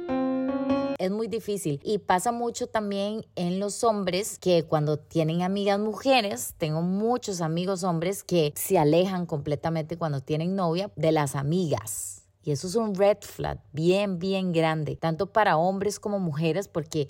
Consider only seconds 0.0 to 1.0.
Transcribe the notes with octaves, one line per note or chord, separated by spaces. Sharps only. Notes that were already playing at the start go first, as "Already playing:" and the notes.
Already playing: F4
C4
C#4
C#4